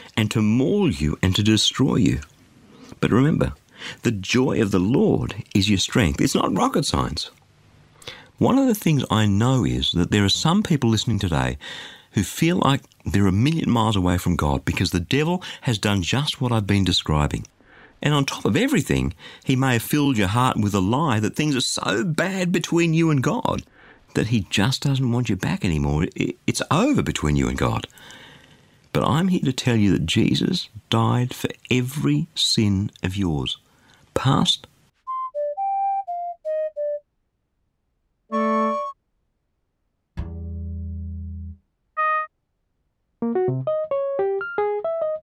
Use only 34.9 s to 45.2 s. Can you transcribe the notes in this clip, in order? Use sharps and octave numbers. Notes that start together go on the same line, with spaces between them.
C6
D5
G5
F5
D#5
D5
A3 A4 D5 C#6
E2 G3
D#5
A#3
F#4
C3
D#5
C#5
G4
F6
G#4
E5
D#5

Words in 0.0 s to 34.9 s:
and to maul you and to destroy you. But remember, the joy of the Lord is your strength. It's not rocket science. One of the things I know is that there are some people listening today who feel like they're a million miles away from God because the devil has done just what I've been describing. And on top of everything, he may have filled your heart with a lie that things are so bad between you and God that he just doesn't want you back anymore. It's over between you and God. But I'm here to tell you that Jesus died for every sin of yours, past,